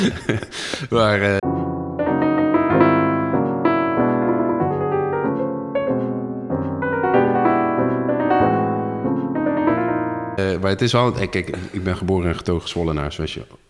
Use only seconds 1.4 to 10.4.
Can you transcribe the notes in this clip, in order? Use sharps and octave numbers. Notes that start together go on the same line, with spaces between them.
F2 C#3 E3 F#4
D4
C#3 F#3 A#3 D#4
D#4
D#4
E4
G#2 D#3 G3 C4 F4
E4
C#3 F#3 A#3 D4
E4
B2 G#3 B3 D4
F4
E4
E4
E4
G2 D3 F#3 B3 D4 F#4
G#4
G#4
G4
A#4
C#3 F3 A3 C#4 B4
C5
C#5
B2 G#3 C4 C5
F#2 D#3 G3 C4
B4
A#4
F#4
B2 G#3 B3 D4 G4
G4
F#4
E4
B2 G3 C4
D4
D#4
F#4
A2 E3 G#3 C4
C#3 F3 A3 C4
D#4
D4
D#4
A#2 F3 A#3 E4
F4
D#4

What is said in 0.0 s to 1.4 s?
maar,